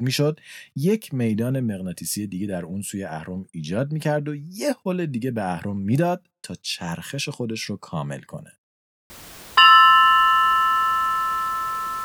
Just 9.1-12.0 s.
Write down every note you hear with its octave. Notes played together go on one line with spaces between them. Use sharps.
C6 E6 A6 F7 F#7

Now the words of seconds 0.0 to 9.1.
می‌شد. یک میدان مغناطیسی دیگه در اون سوی اهرم ایجاد می‌کرد و یه هل دیگه به اهرم می‌داد تا چرخش خودش رو کامل کنه.